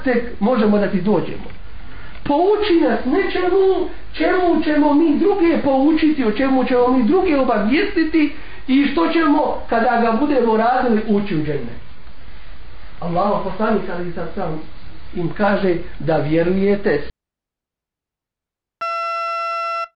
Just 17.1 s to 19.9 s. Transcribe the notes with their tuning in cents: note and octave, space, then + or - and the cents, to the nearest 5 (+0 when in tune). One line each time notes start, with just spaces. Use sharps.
E5 +35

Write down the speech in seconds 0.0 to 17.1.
tek možemo da ti dođemo. Pouči nas nečemu čemu ćemo mi druge poučiti o čemu ćemo mi druge obavijestiti i što ćemo kada ga budemo radili ući u džene. Allah poslanik ali sad sam im kaže da vjerujete